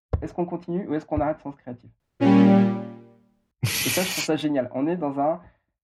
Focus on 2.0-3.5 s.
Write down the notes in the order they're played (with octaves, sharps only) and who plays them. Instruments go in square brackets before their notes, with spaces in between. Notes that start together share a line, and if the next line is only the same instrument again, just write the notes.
[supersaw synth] A#2 G3 C#4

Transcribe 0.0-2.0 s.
est-ce qu'on continue ou est-ce qu'on arrête Sens Créatif?